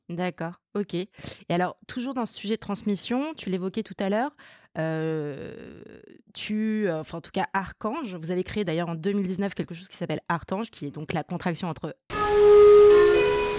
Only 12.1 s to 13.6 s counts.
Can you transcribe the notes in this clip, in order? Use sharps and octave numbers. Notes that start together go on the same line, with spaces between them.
G#4
F4
B4